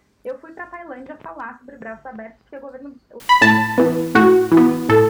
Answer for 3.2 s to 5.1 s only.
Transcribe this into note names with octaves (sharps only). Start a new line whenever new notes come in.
B5
A2 A5
E3 B3
A2 F#4
E3
B3
A2 A4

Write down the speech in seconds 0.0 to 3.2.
Eu fui para Tailândia falar sobre braços abertos, porque o governo,